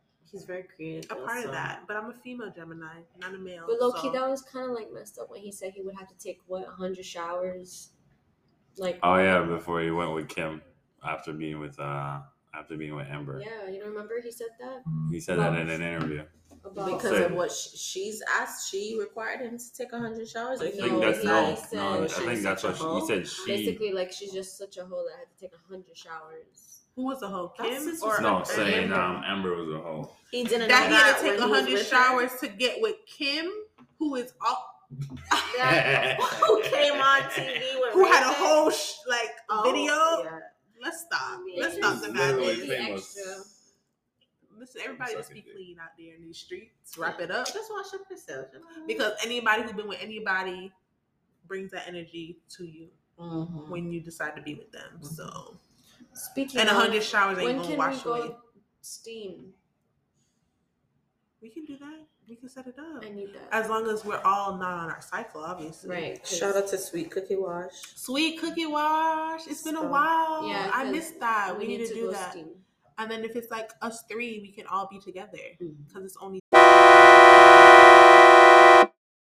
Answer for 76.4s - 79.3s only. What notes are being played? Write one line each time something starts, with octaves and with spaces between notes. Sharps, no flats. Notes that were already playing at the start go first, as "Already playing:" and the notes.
F4 F#4 B4 D#5 E5 G5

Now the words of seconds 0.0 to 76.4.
he's very creative. a part also. of that. But I'm a female Gemini, not a male. But low so- key, that was kind of like messed up when he said he would have to take what hundred showers. Like Oh yeah, before he went with Kim after being with uh after being with Amber. yeah, you don't remember he said that He said that in an interview. About because Say- of what sh- she's asked. She required him to take hundred showers. Or I he think No, that's no, said- no. I think that's what she, he said. She basically like she's just such a hoe that I had to take hundred showers. Who was a hoe? Kim his or no or saying Amber. um Amber was a hoe. He didn't that know he had to take when hundred with her? showers to get with Kim, who is all, Who came on TV with who had a whole sh- like Oh, video. yeah. Let's stop. Yeah. Let's stop just the Literally madness. Extra. Listen, everybody just be dick. clean out there in these streets. Wrap it up. Just wash up yourself. Because anybody who's been with anybody brings that energy to you Mhm. when you decide to be with them. So Speaking and a hundred showers ain't when gonna can we wash go away. steam? We can do that. We can set it up. I need that. As long as we're all not on our cycle, obviously. right. 'cause- Shout out to Sweet Cookie Wash. Sweet cookie wash. It's been a while. Yeah, I missed that. We, need, to, do go that. Steam. And then if it's like us three, we can all be together because it's only